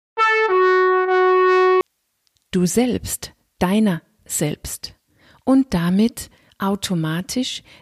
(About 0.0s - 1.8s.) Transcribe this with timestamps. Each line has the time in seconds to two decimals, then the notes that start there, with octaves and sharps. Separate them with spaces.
0.17 A4
0.48 F#4
1.07 F#4